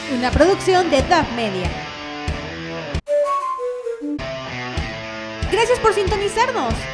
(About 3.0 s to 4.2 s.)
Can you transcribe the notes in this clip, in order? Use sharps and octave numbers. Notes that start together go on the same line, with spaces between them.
D5
C#6
C6
B4
A#4
D4